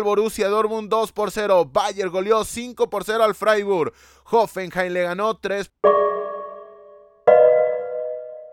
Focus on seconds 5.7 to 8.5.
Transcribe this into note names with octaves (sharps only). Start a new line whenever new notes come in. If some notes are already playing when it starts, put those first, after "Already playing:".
G#4 D5 E5 C#6
B4 D5 D#5 F5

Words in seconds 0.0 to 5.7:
Borussia Dortmund 2 por 0. Bayer goleó 5 por 0 al Freiburg. Hoffenheim le ganó 3